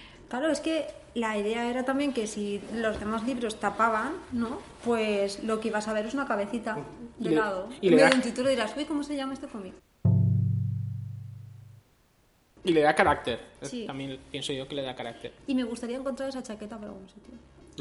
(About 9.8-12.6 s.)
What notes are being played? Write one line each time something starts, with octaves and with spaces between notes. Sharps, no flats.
G#2 C3 F3